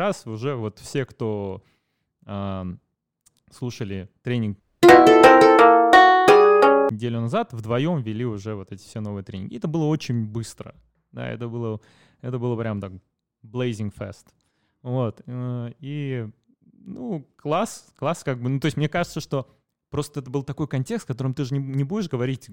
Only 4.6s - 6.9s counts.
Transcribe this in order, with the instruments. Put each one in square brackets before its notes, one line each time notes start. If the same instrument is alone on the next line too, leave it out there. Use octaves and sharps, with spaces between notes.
[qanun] F4
[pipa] B2 [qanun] E4
[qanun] A4
[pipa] C4 [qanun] A#4
[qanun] A4
[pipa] A#3
F#4
[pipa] G3 [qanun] G#4
[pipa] C#4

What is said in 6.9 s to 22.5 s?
неделю назад, вдвоем вели уже вот эти все новые тренинги. И это было очень быстро, да, это было, это было прям так blazing fast. Вот. Э, и, ну, класс, класс как бы. Ну, то есть мне кажется, что просто это был такой контекст, в котором ты же не, не будешь говорить